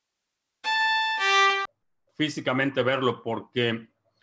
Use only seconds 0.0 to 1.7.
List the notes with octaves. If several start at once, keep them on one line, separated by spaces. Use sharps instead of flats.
A5
G4